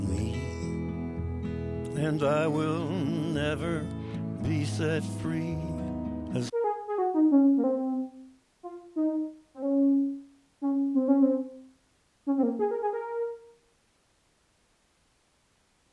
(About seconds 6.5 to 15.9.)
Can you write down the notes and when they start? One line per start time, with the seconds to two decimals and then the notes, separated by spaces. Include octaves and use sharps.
6.52 A#4
6.64 G#4
6.88 G#4
6.98 F#4
7.14 D#4
7.31 C#4
7.57 A#3
7.64 C4
8.63 F4
8.96 D#4
9.54 C4
9.62 C#4
10.61 C#4
10.94 C4
11.08 C#4
11.22 C4
12.27 C#4
12.38 C4
12.43 A#3
12.59 G#4
12.71 A#4
12.82 G#4
12.93 A#4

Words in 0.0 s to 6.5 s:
me, and I will never be set free as